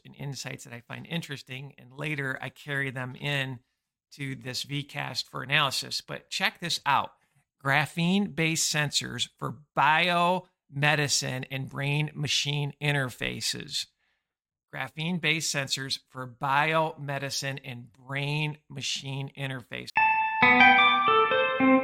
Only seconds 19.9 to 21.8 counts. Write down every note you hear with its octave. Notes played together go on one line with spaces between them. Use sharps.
A5
B3
G5
D6
A4
C5
C4